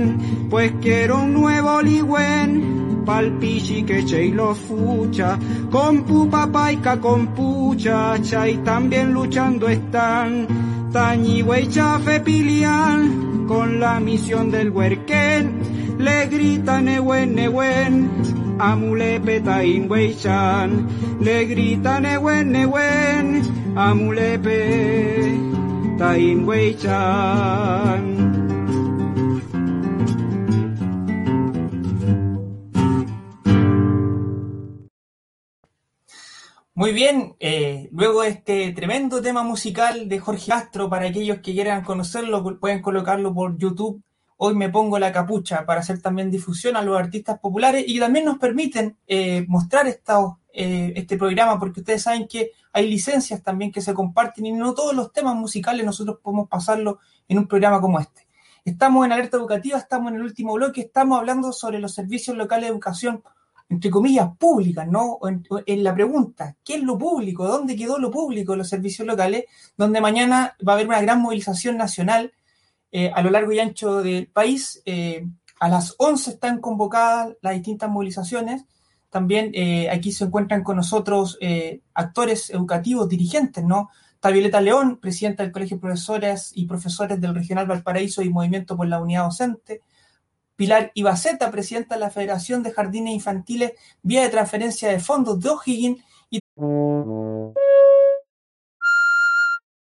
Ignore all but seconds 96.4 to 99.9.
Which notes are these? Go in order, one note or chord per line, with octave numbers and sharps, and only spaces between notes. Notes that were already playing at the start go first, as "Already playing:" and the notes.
D3
A2
C#5
F6